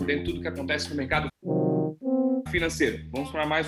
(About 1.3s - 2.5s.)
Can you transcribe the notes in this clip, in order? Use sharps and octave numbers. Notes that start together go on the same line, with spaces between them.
C3 D#3 F3 F#3
B3 C4